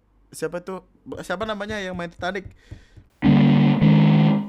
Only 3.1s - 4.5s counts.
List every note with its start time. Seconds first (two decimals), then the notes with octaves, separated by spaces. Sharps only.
3.24 D3 G3 A#3 C#4
3.81 D#3 G#3 C#4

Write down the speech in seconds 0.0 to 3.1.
siapa tuh? Siapa namanya yang main Titanic?